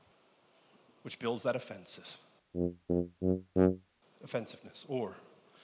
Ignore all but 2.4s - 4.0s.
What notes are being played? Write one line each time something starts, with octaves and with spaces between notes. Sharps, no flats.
F2
F2
F#2
F#2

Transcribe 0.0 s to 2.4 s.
which builds that offensive,